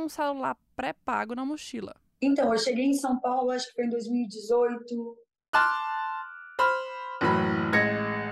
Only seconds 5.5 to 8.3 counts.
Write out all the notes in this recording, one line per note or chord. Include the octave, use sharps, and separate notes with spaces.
A5 C6 D6 F6 F#6
C5 B5 F6
F#1 A2 E3 F#3 B5
A1 G#3 G#6 A#6 C#7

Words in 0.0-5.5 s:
um celular pré-pago na mochila. Então, eu cheguei em São Paulo, acho que foi em 2018,